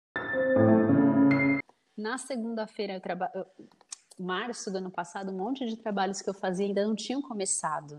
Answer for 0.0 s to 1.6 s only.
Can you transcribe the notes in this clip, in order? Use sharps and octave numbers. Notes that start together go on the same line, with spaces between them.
A6
C4
A2
A3
C#3
C7